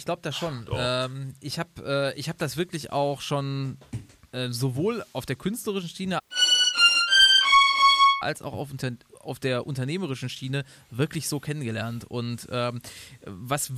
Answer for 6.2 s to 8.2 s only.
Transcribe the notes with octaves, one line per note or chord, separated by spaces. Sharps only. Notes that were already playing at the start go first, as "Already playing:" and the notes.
F#6
F6
G6
C#6
C#6